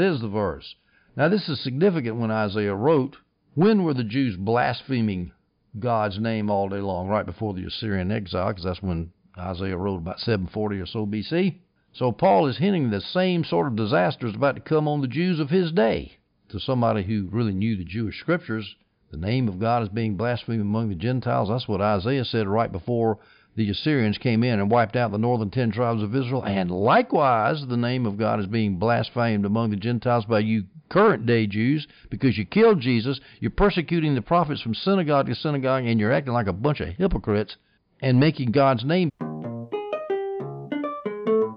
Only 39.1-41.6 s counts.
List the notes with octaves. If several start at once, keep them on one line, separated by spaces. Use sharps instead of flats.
D#2
A#2
G#4
D#5
G4
C#2
D4
D5
G#3
A3
A2